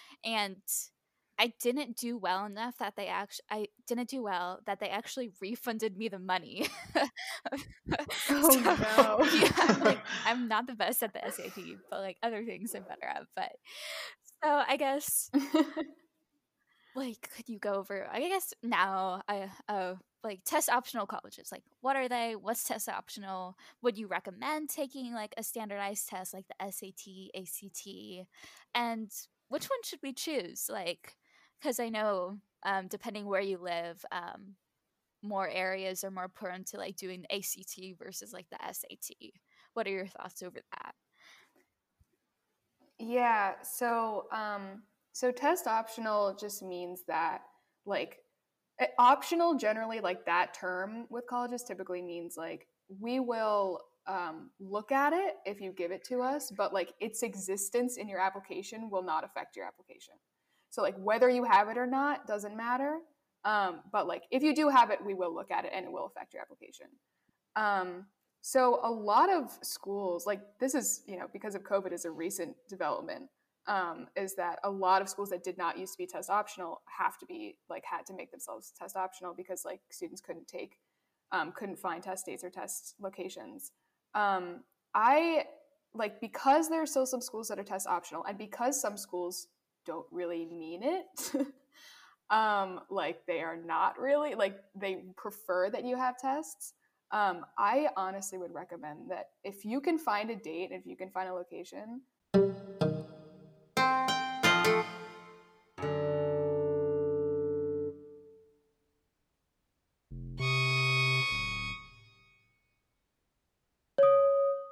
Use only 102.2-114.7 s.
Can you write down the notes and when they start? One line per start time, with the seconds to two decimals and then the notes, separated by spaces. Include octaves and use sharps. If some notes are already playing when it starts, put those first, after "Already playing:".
102.34 G3
102.81 D#3
103.77 C4
104.08 G5
104.43 F3 F4 D#5
104.64 A3
105.78 F#2 D3
110.11 F1
110.39 C3 C#6 D#6
111.31 D1
113.98 C#5 D#6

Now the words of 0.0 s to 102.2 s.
and I didn't do well enough that they actually I didn't do well that they actually refunded me the money. Oh, So, no. yeah, like I'm not the best at the SAT, but like other things I'm better at. But so I guess like could you go over I guess now I uh like test optional colleges like what are they what's test optional would you recommend taking like a standardized test like the SAT ACT and which one should we choose like cuz I know um depending where you live um more areas are more prone to like doing the ACT versus like the SAT what are your thoughts over that Yeah, so um so test optional just means that like eh, optional generally like that term with colleges typically means like we will um, look at it if you give it to us, but like its existence in your application will not affect your application. So like whether you have it or not doesn't matter. Um, but like if you do have it, we will look at it and it will affect your application. Um, so a lot of schools, like this is, you know, because of COVID is a recent development, um, is that a lot of schools that did not used to be test optional have to be like had to make themselves test optional because like students couldn't take, um, couldn't find test dates or test locations. Um, I like because there are still some schools that are test optional, and because some schools don't really mean it. um, like they are not really like they prefer that you have tests um, I honestly would recommend that if you can find a date, and if you can find a location,